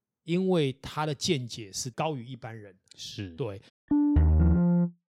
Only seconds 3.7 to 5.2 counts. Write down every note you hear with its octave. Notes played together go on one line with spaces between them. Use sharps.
D4
D#2
F3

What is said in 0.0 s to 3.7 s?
因为他的见解是高于一般人，是对。